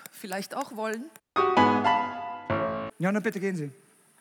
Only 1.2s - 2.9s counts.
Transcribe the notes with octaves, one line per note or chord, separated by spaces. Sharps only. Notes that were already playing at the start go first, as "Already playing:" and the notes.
F#4 G4 C#6 D#6
G#2 B3 G#5 B5
F5 A5 B5
A1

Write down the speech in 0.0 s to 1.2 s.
vielleicht auch wollen.